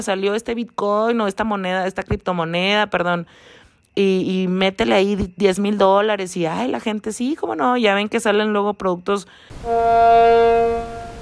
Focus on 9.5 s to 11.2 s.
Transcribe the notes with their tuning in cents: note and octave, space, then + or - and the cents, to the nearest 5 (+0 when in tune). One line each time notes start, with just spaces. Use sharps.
A#3 -15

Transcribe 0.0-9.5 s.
salió este Bitcoin o esta moneda, esta criptomoneda, perdón, y, y métele ahí 10 mil dólares y, ay, la gente, sí, cómo no, ya ven que salen luego productos